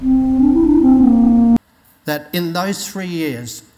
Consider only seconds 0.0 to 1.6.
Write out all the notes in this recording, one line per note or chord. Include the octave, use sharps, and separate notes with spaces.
C4
D4
E4
D4
C4
A#3